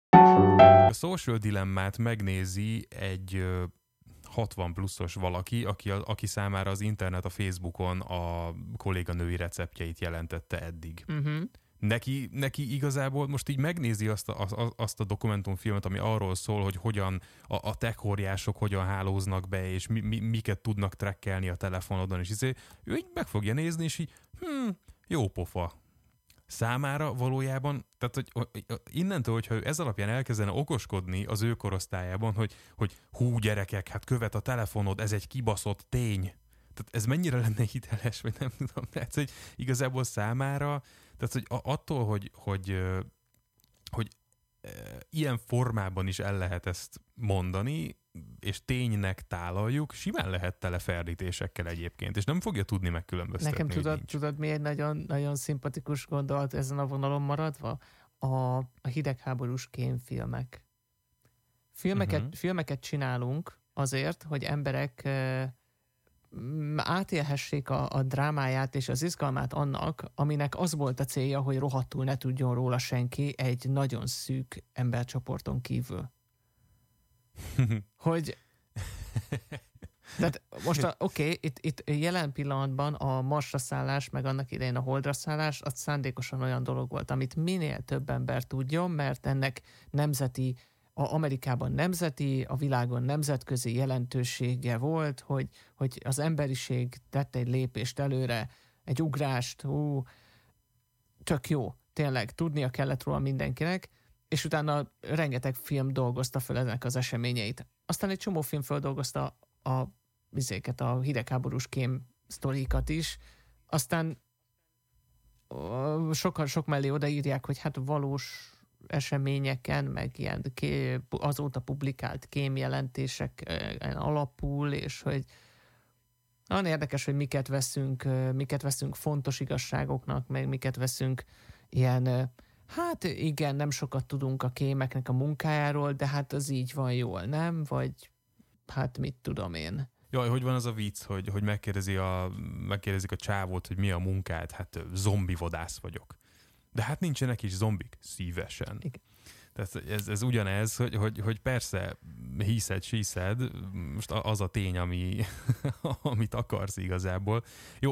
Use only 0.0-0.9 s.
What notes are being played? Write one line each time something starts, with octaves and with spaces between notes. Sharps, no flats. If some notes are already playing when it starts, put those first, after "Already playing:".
F#3 F#5 A5
G2
G2 E5 G5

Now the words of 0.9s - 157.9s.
a social dilemmát megnézi egy 60 pluszos valaki, aki, aki számára az internet a Facebookon a kolléganői receptjeit jelentette eddig. Uh-huh. Neki, neki igazából most így megnézi azt a, azt a dokumentumfilmet, ami arról szól, hogy hogyan a, a tech hogyan hálóznak be, és mi, mi, miket tudnak trekkelni a telefonodon, és izé, ő így meg fogja nézni, és így, hm, jó pofa, számára valójában, tehát hogy innentől, hogyha ő ez alapján elkezdene okoskodni az ő korosztályában, hogy, hogy hú gyerekek, hát követ a telefonod, ez egy kibaszott tény. Tehát ez mennyire lenne hiteles, vagy nem tudom. Tehát, hogy igazából számára, tehát hogy attól, hogy, hogy, hogy ilyen formában is el lehet ezt mondani, és ténynek tálaljuk, simán lehet tele ferdítésekkel egyébként, és nem fogja tudni megkülönböztetni. Nekem tudod, tudod mi egy nagyon, nagyon szimpatikus gondolat ezen a vonalon maradva? A, a hidegháborús kémfilmek. Filmeket, uh-huh. filmeket csinálunk azért, hogy emberek átélhessék a, a drámáját és az izgalmát annak, aminek az volt a célja, hogy rohadtul ne tudjon róla senki egy nagyon szűk embercsoporton kívül. hogy tehát most oké, okay, itt, itt jelen pillanatban a Marsra szállás, meg annak idején a Holdra szállás, az szándékosan olyan dolog volt, amit minél több ember tudjon, mert ennek nemzeti, a Amerikában nemzeti, a világon nemzetközi jelentősége volt, hogy, hogy az emberiség tette egy lépést előre, egy ugrást, hú, tök jó, tényleg, tudnia kellett róla mindenkinek, és utána rengeteg film dolgozta fel ennek az eseményeit. Aztán egy csomó film feldolgozta a vizéket, a hidegháborús kém sztorikat is, aztán sokan sok mellé odaírják, hogy hát valós eseményeken, meg ilyen ké, azóta publikált kémjelentések alapul, és hogy nagyon érdekes, hogy miket veszünk, miket veszünk fontos igazságoknak, meg miket veszünk ilyen Hát igen, nem sokat tudunk a kémeknek a munkájáról, de hát az így van jól, nem? Vagy hát mit tudom én. Jaj, hogy van az a vicc, hogy, hogy megkérdezi a, megkérdezik a csávót, hogy mi a munkád? Hát zombi vadász vagyok. De hát nincsenek is zombik. Szívesen. Igen. Tehát ez, ez ugyanez, hogy, hogy, hogy persze hiszed, síszed, most az a tény, ami, amit akarsz igazából. Jó,